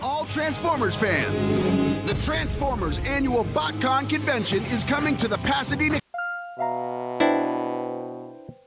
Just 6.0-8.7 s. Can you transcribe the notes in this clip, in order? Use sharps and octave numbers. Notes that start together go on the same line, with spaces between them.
F5 F6
B2 E5 F5 A#5
D4 E4 B4 C5 G5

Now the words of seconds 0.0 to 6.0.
all Transformers fans. The Transformers annual BotCon convention is coming to the Pasadena